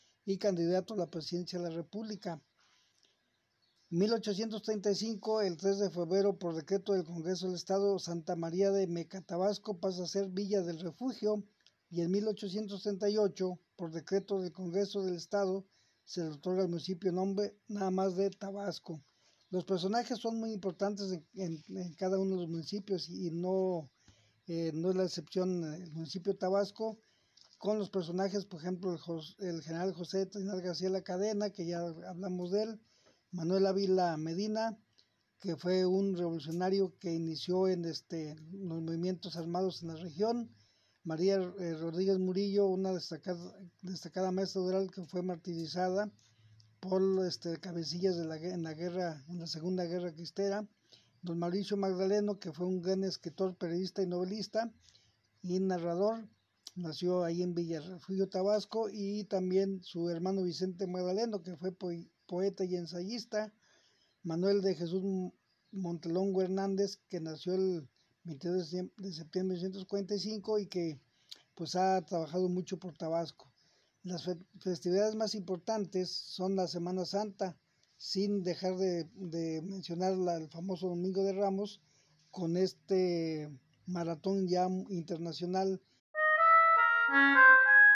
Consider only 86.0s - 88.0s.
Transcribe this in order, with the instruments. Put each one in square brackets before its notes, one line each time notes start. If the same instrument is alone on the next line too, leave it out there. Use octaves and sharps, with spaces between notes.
[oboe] D#5
E5
A#4
C#4
C5
G#5